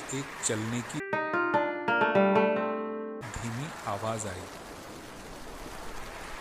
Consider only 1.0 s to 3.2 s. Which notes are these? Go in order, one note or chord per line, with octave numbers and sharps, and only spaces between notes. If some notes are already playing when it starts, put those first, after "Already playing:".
Already playing: G4
D#4
F4
D4
A#3
A3
G3
A3
C4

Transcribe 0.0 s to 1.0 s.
एक चलने की